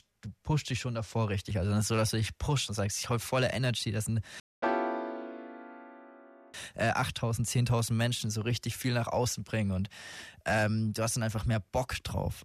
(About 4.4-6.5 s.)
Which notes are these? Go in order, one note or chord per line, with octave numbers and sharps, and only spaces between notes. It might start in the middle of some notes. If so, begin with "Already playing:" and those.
B3 C#4 E4 F4 G4 A4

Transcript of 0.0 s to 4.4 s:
du pusht dich schon davor richtig, also dann ist so, dass du dich pusht und sagst, ich habe voller Energy, das sind